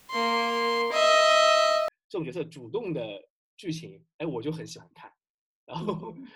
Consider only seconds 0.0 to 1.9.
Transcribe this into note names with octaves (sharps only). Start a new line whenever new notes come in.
A#3 C6
D#5 E5